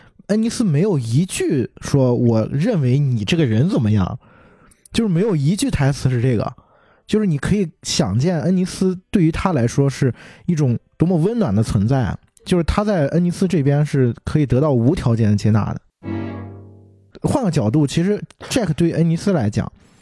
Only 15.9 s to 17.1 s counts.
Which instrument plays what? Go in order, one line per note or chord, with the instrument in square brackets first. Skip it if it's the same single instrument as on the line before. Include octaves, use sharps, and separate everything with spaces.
[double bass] G2 [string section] D3 F#3 A#3 C#4 E4